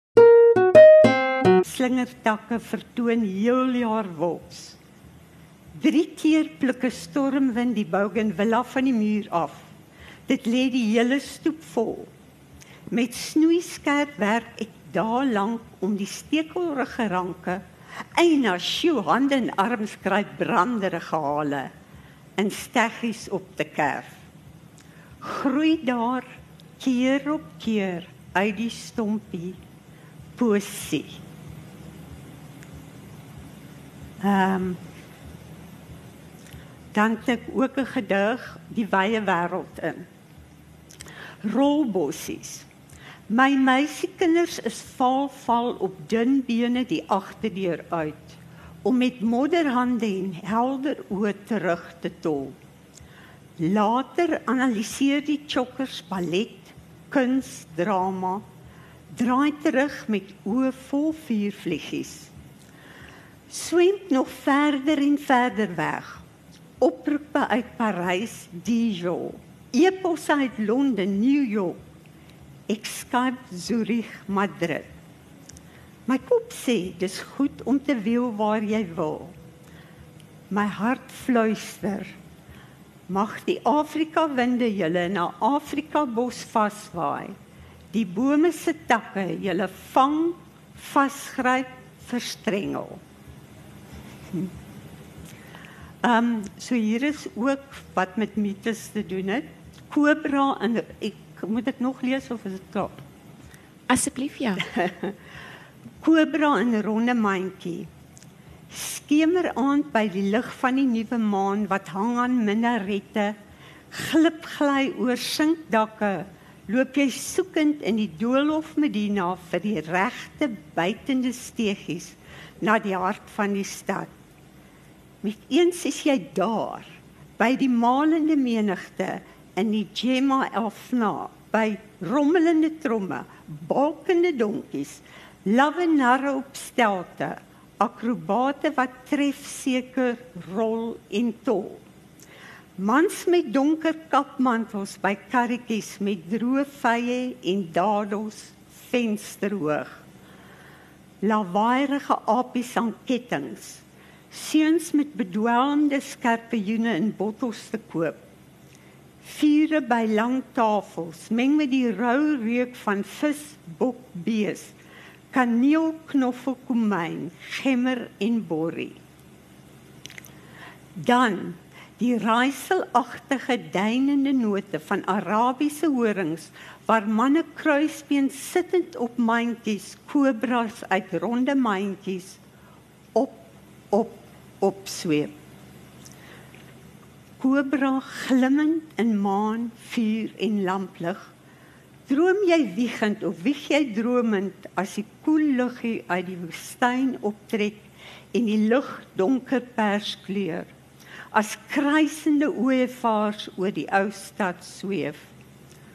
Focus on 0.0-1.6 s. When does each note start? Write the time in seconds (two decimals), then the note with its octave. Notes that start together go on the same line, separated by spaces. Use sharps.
0.17 A#4
0.56 F#4
0.75 D#5
1.04 C4
1.45 F#3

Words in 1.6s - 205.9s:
slingertakke vertoon heel jaar wops. Drie keer pluk 'n stormwind die Bougainvillea van die muur af. Dit lê die hele stoep vol. Met snoeiskerp werk ek daar lank om die stekelrige ranke eina sjoe hande en arms kry branderige hale en steggies op te kerf. Groei daar keer op keer uit die stompie poesie. Ehm um, dan het ek ook 'n gedig die wye wêreld in. Rolbossies. My meisiekinders is val val op dun bene die agterdeur uit om met modderhande en helder oë terug te tol. Later analiseer die chokkers ballet, kuns, drama, draai terug met oë vol vuurvliegies. Swem nog verder en verder weg. Oproepe uit Parys, Dijon, eposse uit Londen, New York, Ek skryf Zurich, Madrid. My kop sê dis goed om te wil waar jy wil. My hart fluister. Mag die Afrika winde julle na Afrika bos vaswaai. Die bome se takke julle vang, vasgryp, verstrengel. Hm. Ehm um, so hier is ook wat met mites te doen het. Kobra en ek moet ek nog lees of is dit klaar? Asseblief ja. Kobra in 'n ronde mandjie. Skemer aand by die lig van die nuwe maan wat hang aan minarette, glip gly oor sinkdakke, loop jy soekend in die doolhof Medina vir die regte buitende steegies na die hart van die stad. Met eens is jy daar by die malende menigte in die Gemma Elfna by rommelende tromme, balkende donkies, lavenare op stelte, akrobate wat trefseker rol en tol. Mans met donker kapmantels by karretjies met droë vye en dados vensterhoog. Lawaaierige apies aan kettinge. Seuns met bedwelmde skerpioene in bottels te koop vure by lang tafels meng met die rou reuk van vis, bok, bees, kaneel, knoffel, komyn, gemmer en borrie. Dan die raaiselagtige duinende note van Arabiese horings waar manne kruisbeen sittend op mandjies, kobras uit ronde mandjies op op op sweep kobra glimmend in maan, vuur en lamplig. Droom jy wiegend of wieg jy dromend as die koel luggie uit die woestyn optrek en die lug donker perskleur as kruisende ooevaars oor die ou stad sweef.